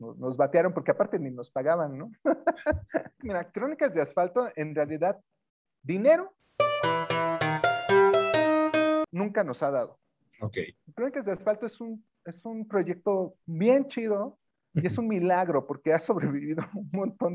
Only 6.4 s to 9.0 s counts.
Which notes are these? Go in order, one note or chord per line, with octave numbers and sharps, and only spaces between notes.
D5
E3
E3
D#3
F5
G3
E5
D#4
D#4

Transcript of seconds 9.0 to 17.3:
nunca nos ha dado. Ok. Crónicas de Asfalto es un, es un proyecto bien chido, y es un milagro porque ha sobrevivido un montón